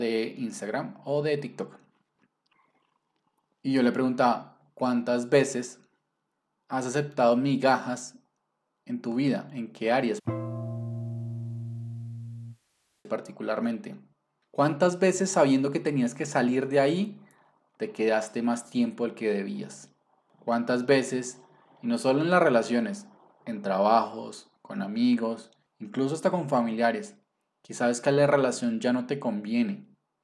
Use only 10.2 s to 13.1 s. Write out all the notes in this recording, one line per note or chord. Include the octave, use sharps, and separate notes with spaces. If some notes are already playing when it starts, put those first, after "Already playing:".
A#2 E4 C5 E5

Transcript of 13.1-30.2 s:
particularmente? ¿Cuántas veces sabiendo que tenías que salir de ahí, te quedaste más tiempo del que debías? ¿Cuántas veces, y no solo en las relaciones, en trabajos, con amigos, incluso hasta con familiares, que sabes que la relación ya no te conviene,